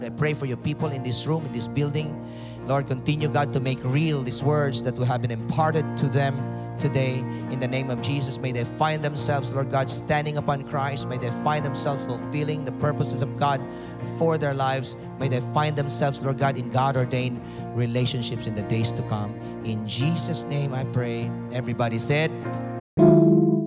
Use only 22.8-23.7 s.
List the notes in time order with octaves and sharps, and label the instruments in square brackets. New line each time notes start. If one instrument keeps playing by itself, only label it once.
[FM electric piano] D#3 F#3 G#3 E4 F4